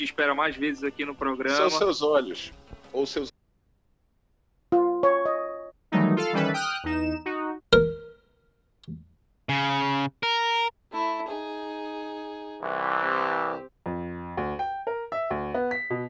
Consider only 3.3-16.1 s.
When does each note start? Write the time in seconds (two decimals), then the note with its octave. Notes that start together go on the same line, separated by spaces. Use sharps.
4.72 F4
5.03 C#5
5.26 D#5
5.92 D#3 E3 F#3 G3 A3 D#4
6.16 F4 A4 F5
6.33 D#3 E3 G3 C#4 A4 B4
6.54 G5 D#6 F6 F#6
6.83 E2 D#4 E7
7.25 D#4 F#4
7.73 A#4
9.49 C#3
10.23 A#4
10.92 A3 E4
11.28 D#4 G#4
12.61 C2 E3
13.00 C4 G4
13.86 F2
14.37 D2
14.59 G5
14.87 A#4
15.12 E5
15.31 D2
15.54 B3
15.71 B6
15.90 B2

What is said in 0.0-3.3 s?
espera mais vezes aqui no programa. São seus olhos, ou seus